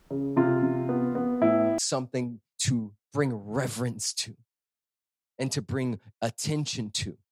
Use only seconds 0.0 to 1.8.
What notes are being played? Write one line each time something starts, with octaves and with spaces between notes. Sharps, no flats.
C#3
C3 F4
C3
B3
B3
A2 E4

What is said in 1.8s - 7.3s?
something to bring reverence to and to bring attention to.